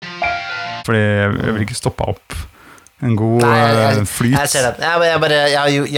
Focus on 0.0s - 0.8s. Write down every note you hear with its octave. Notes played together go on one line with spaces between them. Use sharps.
F3
C#5 F5 G5 D7
B4 A5
A#2 F3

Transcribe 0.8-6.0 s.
fordi jeg vil ikke stoppe opp en god Nei, jeg, eh, flyt. jeg ser det. Jeg, bare, har, jeg